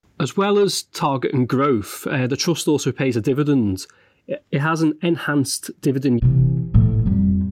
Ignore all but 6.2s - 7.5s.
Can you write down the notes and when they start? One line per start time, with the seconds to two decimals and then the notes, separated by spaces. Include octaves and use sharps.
6.22 C3 E3
6.74 A2 E3
7.06 F2 G3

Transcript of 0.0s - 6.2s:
As well as targeting growth, uh, the trust also pays a dividend. It has an enhanced dividend